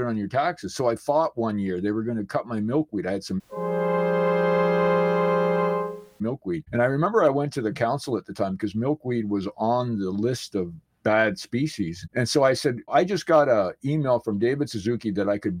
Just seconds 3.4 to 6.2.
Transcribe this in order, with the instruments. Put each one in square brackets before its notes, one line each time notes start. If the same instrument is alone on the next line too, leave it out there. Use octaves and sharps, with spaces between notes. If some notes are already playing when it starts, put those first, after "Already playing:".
[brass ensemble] F3 G3 G#4 C5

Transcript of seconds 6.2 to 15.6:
milkweed. And i remember i went to the council at the time because milkweed was on the list of bad species. And so i said i just got a email from david suzuki that i could